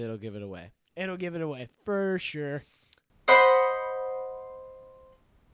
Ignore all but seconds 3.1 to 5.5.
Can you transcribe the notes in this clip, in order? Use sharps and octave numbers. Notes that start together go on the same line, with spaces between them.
C5 D#5 F#5 B5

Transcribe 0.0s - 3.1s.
it'll give it away. It'll give it away for sure.